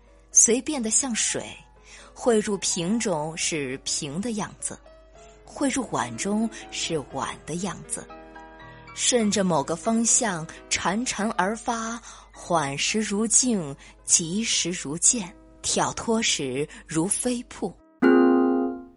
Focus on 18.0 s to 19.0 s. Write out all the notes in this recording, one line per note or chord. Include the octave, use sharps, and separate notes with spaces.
A#3 C4 F4 G#4 F6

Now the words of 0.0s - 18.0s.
随便的像水，汇入瓶中是瓶的样子，汇入碗中是碗的样子，顺着某个方向潺潺而发，缓时如镜，急时如箭，挑脱时如飞瀑。